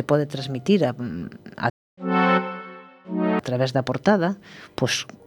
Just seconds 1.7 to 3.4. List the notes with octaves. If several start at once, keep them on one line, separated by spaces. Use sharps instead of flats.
F#3 C4 F#4 A4
F#3 A3 D#4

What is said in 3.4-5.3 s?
través da portada, pois